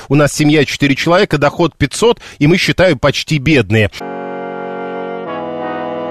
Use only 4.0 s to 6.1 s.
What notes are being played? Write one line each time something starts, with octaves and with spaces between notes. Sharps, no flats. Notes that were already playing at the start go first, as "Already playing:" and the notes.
Already playing: C#3 F#3 A#3
C#4
G#2 E3 G#3 B3 C#4 E4
D#4 F#4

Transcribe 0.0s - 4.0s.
у нас семья 4 человека, доход 500, и мы, считаю, почти бедные.